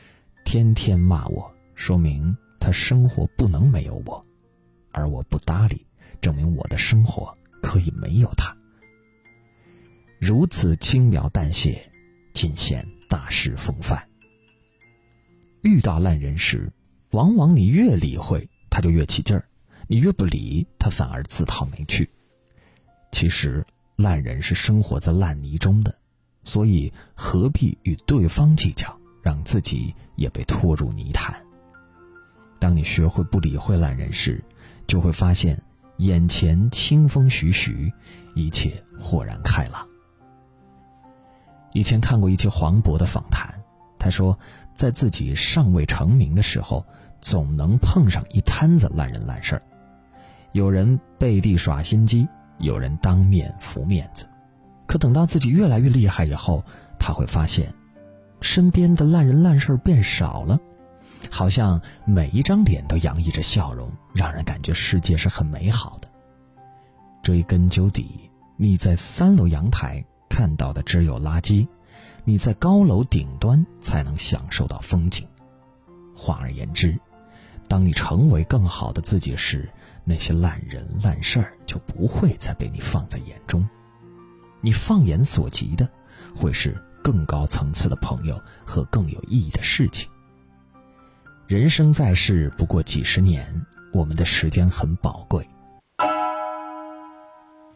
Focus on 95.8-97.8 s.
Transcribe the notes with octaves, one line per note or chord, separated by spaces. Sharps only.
D#4 F#5 G#5 B5 E6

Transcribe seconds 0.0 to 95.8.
：“天天骂我，说明他生活不能没有我，而我不搭理，证明我的生活。”可以没有他，如此轻描淡写，尽显大师风范。遇到烂人时，往往你越理会，他就越起劲儿；你越不理，他反而自讨没趣。其实，烂人是生活在烂泥中的，所以何必与对方计较，让自己也被拖入泥潭？当你学会不理会烂人时，就会发现。眼前清风徐徐，一切豁然开朗。以前看过一期黄渤的访谈，他说，在自己尚未成名的时候，总能碰上一摊子烂人烂事儿，有人背地耍心机，有人当面扶面子。可等到自己越来越厉害以后，他会发现，身边的烂人烂事儿变少了。好像每一张脸都洋溢着笑容，让人感觉世界是很美好的。追根究底，你在三楼阳台看到的只有垃圾，你在高楼顶端才能享受到风景。换而言之，当你成为更好的自己时，那些烂人烂事儿就不会再被你放在眼中。你放眼所及的，会是更高层次的朋友和更有意义的事情。人生在世不过几十年，我们的时间很宝贵，